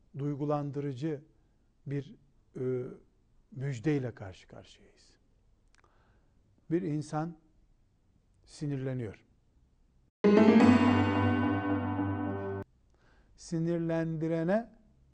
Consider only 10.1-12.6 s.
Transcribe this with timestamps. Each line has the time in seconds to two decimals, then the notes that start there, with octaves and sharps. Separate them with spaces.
10.24 G#3
10.37 A3
10.48 A#3
10.60 G2 B3
10.88 G2
11.15 G2
11.43 G2
11.70 G2
11.98 G2
12.26 G3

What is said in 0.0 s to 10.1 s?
duygulandırıcı bir e, müjdeyle karşı karşıyayız. Bir insan sinirleniyor.